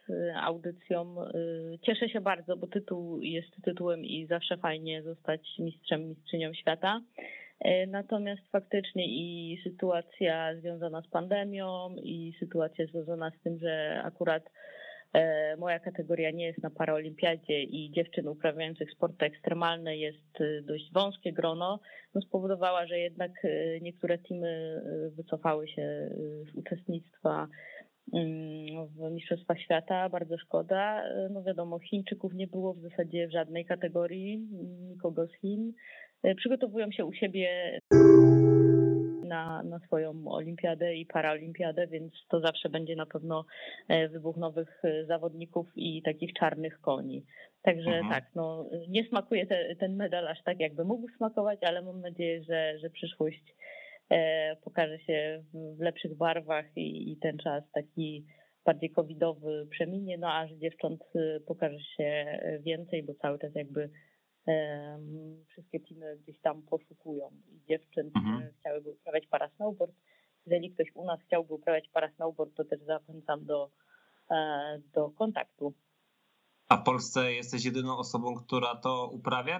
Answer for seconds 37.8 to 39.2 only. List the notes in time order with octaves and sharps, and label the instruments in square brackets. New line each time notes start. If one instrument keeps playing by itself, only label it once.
[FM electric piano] C3 E4 G4 G#4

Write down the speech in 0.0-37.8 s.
y, audycją, y, cieszę się bardzo, bo tytuł jest tytułem i zawsze fajnie zostać mistrzem, mistrzynią świata. E, natomiast faktycznie i sytuacja związana z pandemią, i sytuacja związana z tym, że akurat e, moja kategoria nie jest na paraolimpiadzie i dziewczyn uprawiających sporty ekstremalne jest e, dość wąskie grono, no spowodowała, że jednak niektóre teamy wycofały się z uczestnictwa mm, w Mistrzostwach Świata. Bardzo szkoda. No wiadomo, Chińczyków nie było w zasadzie w żadnej kategorii, nikogo z Chin. E, przygotowują się u siebie